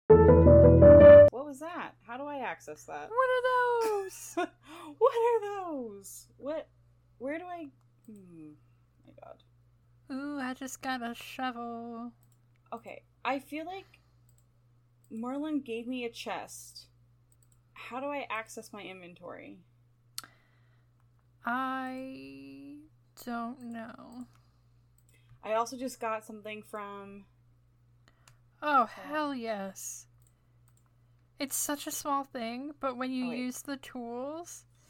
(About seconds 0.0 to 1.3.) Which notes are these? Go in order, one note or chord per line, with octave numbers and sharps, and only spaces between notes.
E2 A4
E2 B4
B2 D5
E2 B4
G2 D5
G2 D5